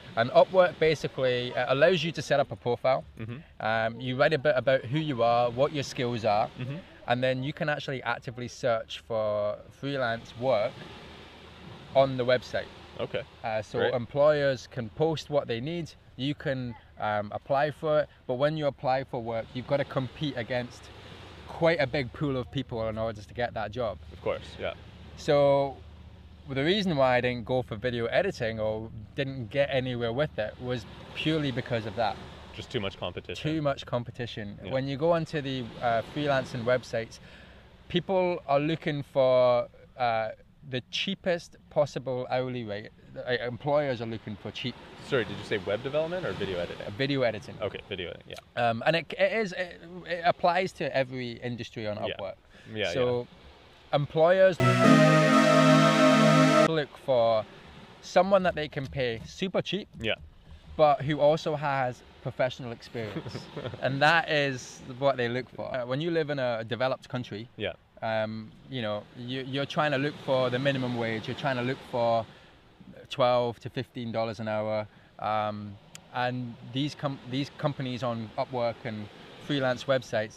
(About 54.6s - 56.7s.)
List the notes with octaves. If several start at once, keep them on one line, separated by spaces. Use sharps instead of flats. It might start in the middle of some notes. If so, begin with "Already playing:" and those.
Already playing: B2 F#3 E5
D#3 A3 C4 D#5
E5